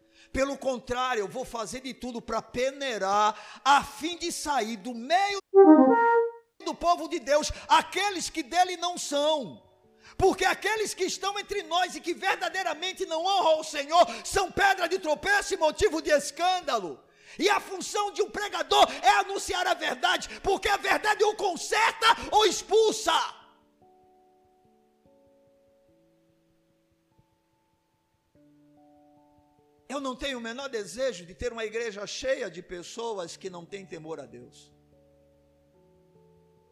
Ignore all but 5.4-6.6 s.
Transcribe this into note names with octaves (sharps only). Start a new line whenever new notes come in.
G4
D#4
C4
A#4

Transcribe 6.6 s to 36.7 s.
do povo de Deus aqueles que dele não são. Porque aqueles que estão entre nós e que verdadeiramente não honram o Senhor são pedra de tropeço e motivo de escândalo. E a função de um pregador é anunciar a verdade, porque a verdade o conserta ou expulsa. Eu não tenho o menor desejo de ter uma igreja cheia de pessoas que não têm temor a Deus.